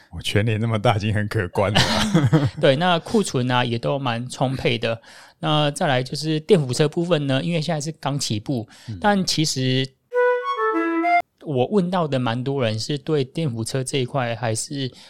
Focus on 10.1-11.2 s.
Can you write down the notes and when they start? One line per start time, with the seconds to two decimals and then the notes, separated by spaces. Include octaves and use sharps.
10.13 B4
10.42 C#6
10.57 A4
10.73 E4
11.02 F5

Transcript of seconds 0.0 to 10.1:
我全联那么大已经很可观了。对，那库存啊也都蛮充沛的。那再来就是电辅车部分呢，因为现在是刚起步，嗯、但其实